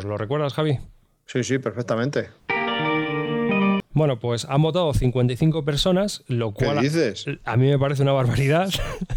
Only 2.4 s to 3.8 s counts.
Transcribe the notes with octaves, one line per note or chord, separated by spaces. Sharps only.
G4 A#4
A#3
A#4 D5
D#3
A#4 D5
D3
A#3
G3 D#5
D5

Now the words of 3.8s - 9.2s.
Bueno, pues han votado 55 personas, lo ¿Qué cual a- dices? a mí me parece una barbaridad.